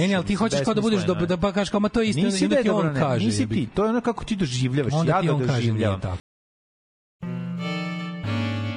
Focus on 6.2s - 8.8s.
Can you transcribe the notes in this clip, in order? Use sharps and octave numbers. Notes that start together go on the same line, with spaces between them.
B2 F3
D#3 A4 D5
G#2 A#3 C#4 D4